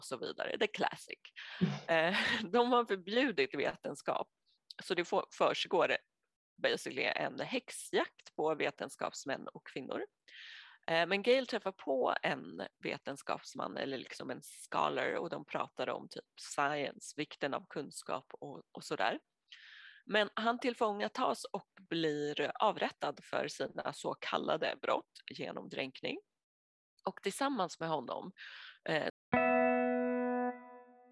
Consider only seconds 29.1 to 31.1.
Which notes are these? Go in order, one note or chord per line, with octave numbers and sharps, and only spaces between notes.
B3 E5